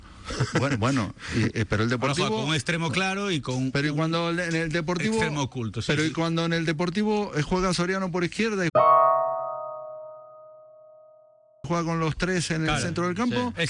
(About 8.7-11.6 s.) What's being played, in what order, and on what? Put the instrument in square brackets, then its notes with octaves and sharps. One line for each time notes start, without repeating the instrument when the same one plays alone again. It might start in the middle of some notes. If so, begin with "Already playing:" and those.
[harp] D#5 E5 F#5 A#5 C6 C#6